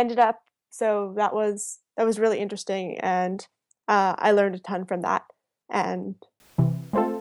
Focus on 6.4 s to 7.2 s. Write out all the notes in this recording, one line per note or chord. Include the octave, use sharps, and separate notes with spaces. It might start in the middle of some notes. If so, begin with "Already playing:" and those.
C3 E3
G#3 A3 C4 F4 A4